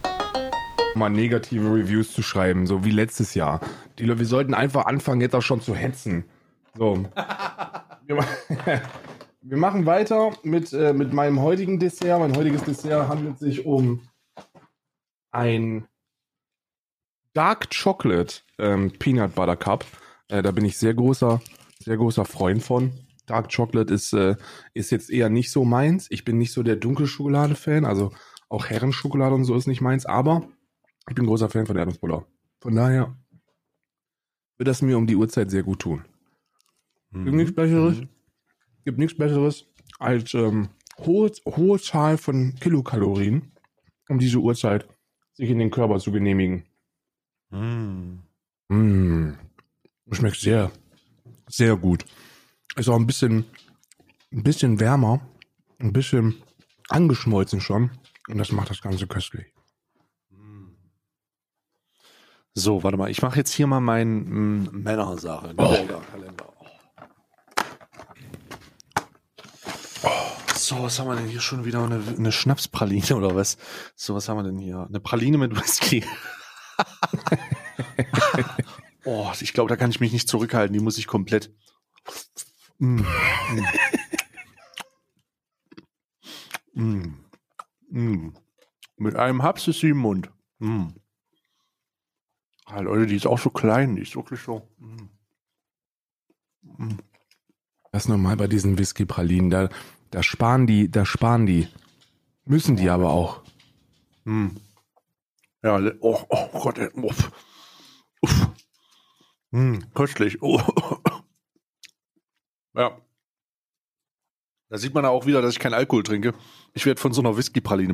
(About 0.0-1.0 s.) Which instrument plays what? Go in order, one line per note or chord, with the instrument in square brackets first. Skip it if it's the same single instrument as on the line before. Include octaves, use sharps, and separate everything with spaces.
[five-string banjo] F#4
G#4
C4
A#5
A#4